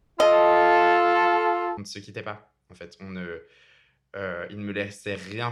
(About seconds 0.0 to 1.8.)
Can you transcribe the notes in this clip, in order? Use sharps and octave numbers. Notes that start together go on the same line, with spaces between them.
F4 A4 D#5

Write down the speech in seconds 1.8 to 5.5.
ne se quittait pas. En fait, on ne, il ne me laissait rien